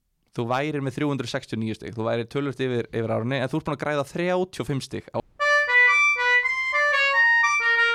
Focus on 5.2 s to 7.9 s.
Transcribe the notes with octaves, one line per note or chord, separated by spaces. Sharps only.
D5
B4
D6
B4
C6
D5
C#5
A#5
D6
A#4
A#4